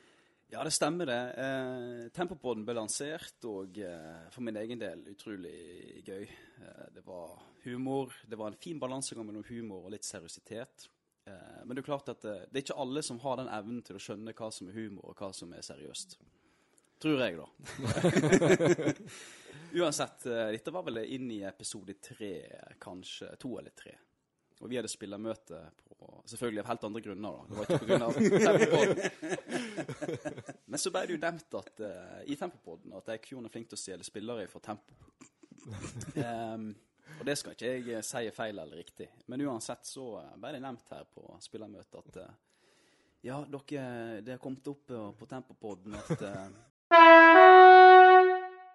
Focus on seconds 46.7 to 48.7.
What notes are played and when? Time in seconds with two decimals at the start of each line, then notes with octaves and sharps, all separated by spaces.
46.92 E4
47.34 F#4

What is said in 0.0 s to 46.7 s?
Ja, det stemmer det. Eh, Tempopodden ble lansert, og eh, for min egen del utrolig gøy. Eh, det var humor. Det var en fin balansegang mellom humor og litt seriøsitet. Eh, men det er klart at eh, det er ikke alle som har den evnen til å skjønne hva som er humor, og hva som er seriøst. Tror jeg, da. Uansett, eh, dette var vel inn i episode tre, kanskje. To eller tre. Og vi hadde spillermøte på Selvfølgelig av helt andre grunner, da. Det var ikke på grunn av Tempopodden. Men så ble det jo nevnt at uh, i Tempopodden at Eikfjorden er flink til å stjele spillere fra Tempo. Um, og det skal ikke jeg si er feil eller riktig. Men uansett så eh, ble det nevnt her på spillermøtet at uh, ja, dere, det har kommet opp uh, på Tempopodden at uh,